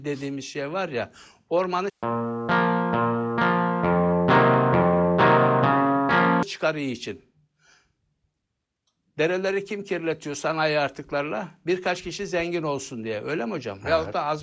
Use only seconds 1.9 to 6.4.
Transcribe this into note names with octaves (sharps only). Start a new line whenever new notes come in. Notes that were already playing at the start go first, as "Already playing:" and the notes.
A#2
F3 A#3
A#2
F3 A#3
F2
C3 D#3 F#3 A#3
F2
C3 D#3 F#3 A#3
C#3
F3 A#3 C#4